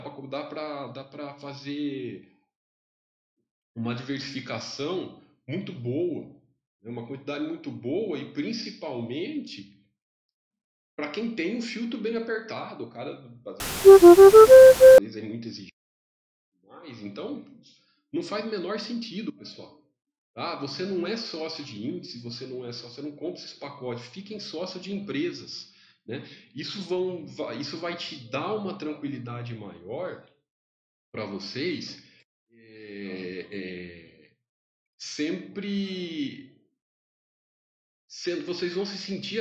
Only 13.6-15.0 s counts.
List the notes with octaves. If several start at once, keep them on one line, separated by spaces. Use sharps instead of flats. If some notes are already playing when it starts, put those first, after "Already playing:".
G4
F4
G4
A4
C5
C5